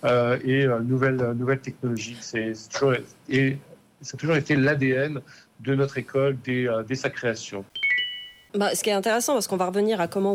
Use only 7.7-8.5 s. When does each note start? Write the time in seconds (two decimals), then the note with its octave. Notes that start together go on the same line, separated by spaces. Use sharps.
7.75 G7
7.83 C#7
7.90 B6
7.98 F#7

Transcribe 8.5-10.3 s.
Bah, ce qui est intéressant, parce qu'on va revenir à comment